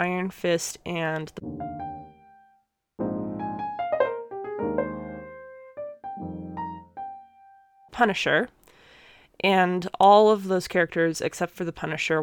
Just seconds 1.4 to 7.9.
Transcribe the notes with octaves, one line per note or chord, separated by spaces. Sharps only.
F1 D#2 D3
F5
G5
A#1 G#2 F3 C4 D#4
G#5
G#5
F5
D#5
C5
A#4
G4
G#4
D#2 D#3 G#3 D4 A#4
C5
D5
G5
F2 D#3 G3
A#5
G5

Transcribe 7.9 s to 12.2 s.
Punisher. And all of those characters, except for The Punisher,